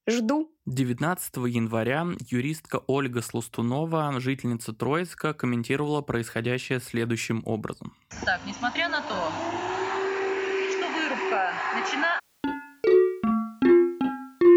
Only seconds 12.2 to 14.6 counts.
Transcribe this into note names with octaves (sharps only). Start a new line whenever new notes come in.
C#4
F#4 A4
A3
C4 F4
C4
F4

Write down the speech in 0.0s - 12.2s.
Жду. 19 января юристка Ольга Сластунова, жительница Троицка, комментировала происходящее следующим образом. Так, несмотря на то, что вырубка начина...